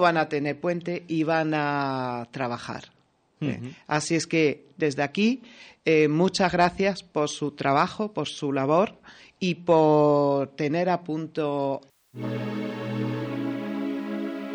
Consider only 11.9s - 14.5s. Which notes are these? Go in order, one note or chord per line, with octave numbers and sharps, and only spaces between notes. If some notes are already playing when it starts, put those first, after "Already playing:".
B2 G#3 D#4 A4 C#5
G#3 C#4 E4